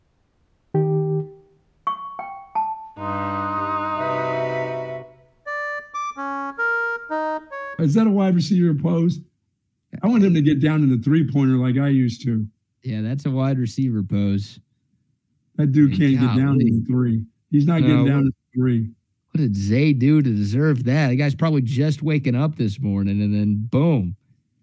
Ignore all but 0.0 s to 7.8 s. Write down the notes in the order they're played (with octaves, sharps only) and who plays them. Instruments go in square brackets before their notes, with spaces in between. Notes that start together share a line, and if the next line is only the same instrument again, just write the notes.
[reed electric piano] D#3 G4
[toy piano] C#6
G5
A5
[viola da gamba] G2 G3 [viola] D#4 [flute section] C6 D#6 F#6
[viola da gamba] C3 F#4 B4 [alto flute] E5
[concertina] D5
D6
C#4
A#4
D#4
C#5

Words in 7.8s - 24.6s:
Is that a wide receiver pose? I want him to get down to the three pointer like I used to. Yeah, that's a wide receiver pose. That dude can't get down to the three. He's not No, getting down to the three. What did Zay do to deserve that? The guy's probably just waking up this morning, and then boom.